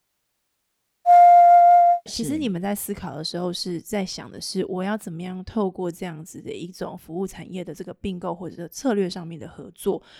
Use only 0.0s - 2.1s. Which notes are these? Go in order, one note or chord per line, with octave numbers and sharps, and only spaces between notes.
F5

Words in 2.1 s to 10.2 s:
其实你们在思考的时候是在想的是，我要怎么样透过这样子的一种服务产业的这个并购或者策略上面的合作，